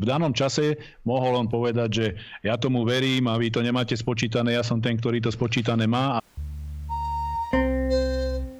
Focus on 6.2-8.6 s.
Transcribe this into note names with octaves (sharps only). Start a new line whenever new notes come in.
D2
A#5
C2 C4
C5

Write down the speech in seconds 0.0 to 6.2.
V danom čase mohol on povedať, že ja tomu verím a vy to nemáte spočítané, ja som ten, ktorý to spočítané má